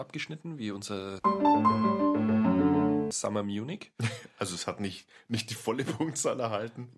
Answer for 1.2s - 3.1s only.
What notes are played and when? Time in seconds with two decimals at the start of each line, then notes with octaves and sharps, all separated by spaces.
1.24 G3 C6
1.40 D4 A5
1.54 A2
1.65 C6
1.70 A2
1.84 G3
1.99 D4
2.15 A2
2.29 A2
2.44 F#2
2.59 D3
2.74 A3